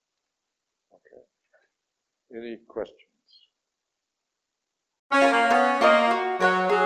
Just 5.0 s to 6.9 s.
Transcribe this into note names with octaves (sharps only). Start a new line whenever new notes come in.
C#4
F4 A#4
A#3
B3 C#4
A#3 F4 A#4 D#5
F#4
F#3 A#4 C#5 F#5
F#3 G#4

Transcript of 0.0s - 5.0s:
Okay. Any questions?